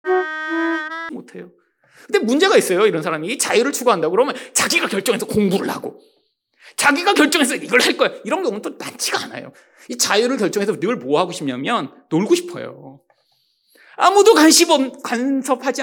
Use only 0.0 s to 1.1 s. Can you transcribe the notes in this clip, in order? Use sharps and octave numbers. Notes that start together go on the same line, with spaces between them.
D#4 F#4
E4
E4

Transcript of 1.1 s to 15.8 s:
못해요. 근데 문제가 있어요. 이런 사람이 자유를 추구한다고 그러면 자기가 결정해서 공부를 하고 자기가 결정해서 이걸 할 거야. 이런 경우는 또 많지가 않아요. 이 자유를 결정해서 늘뭐 하고 싶냐면 놀고 싶어요. 아무도 간섭, 간섭하지